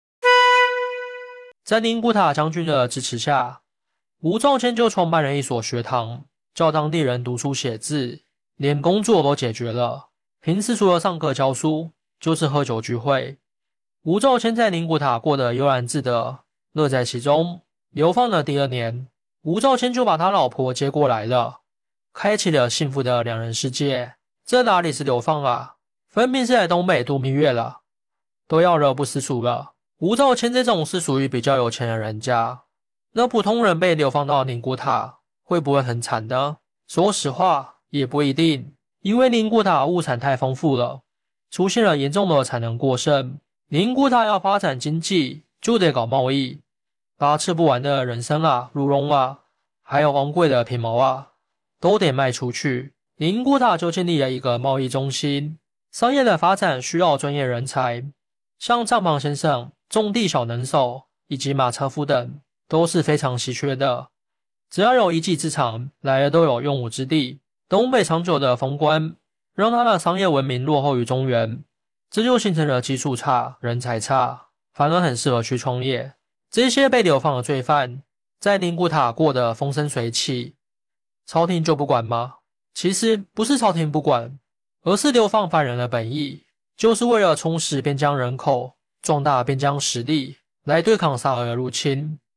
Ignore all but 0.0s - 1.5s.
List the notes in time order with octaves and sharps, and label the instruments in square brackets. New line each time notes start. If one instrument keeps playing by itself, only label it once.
[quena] B4